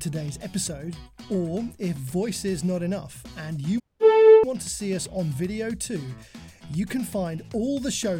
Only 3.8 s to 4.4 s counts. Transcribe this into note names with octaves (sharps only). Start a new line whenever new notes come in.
A4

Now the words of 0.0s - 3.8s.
today's episode, or if voice is not enough and you